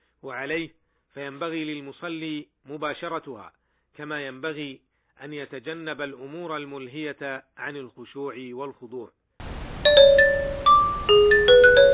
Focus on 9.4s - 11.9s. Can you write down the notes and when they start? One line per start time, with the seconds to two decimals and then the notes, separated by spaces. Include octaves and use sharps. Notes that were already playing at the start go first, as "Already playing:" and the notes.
9.85 D5
9.97 C#5
10.18 A6
10.66 D6
11.09 G#4
11.31 A6
11.48 B4
11.64 F#6
11.77 C#5